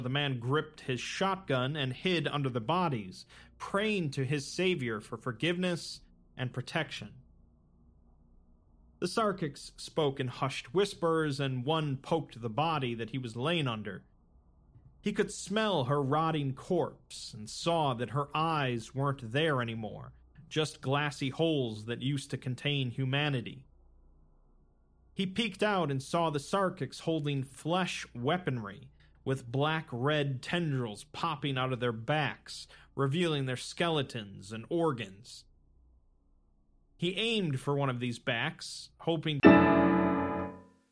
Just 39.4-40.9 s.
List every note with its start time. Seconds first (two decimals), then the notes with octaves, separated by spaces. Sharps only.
39.43 F1 F#2 D4 E4 A6 E7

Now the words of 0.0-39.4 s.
the man gripped his shotgun and hid under the bodies, praying to his savior for forgiveness and protection. The Sarkics spoke in hushed whispers, and one poked the body that he was laying under. He could smell her rotting corpse and saw that her eyes weren't there anymore, just glassy holes that used to contain humanity. He peeked out and saw the Sarkics holding flesh weaponry, with black red tendrils popping out of their backs, revealing their skeletons and organs. He aimed for one of these backs, hoping